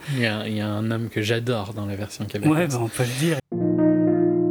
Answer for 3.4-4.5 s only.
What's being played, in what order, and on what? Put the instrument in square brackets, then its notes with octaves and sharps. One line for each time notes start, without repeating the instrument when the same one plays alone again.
[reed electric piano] A#2 F3 A#3 F4
D#4
D#4
F4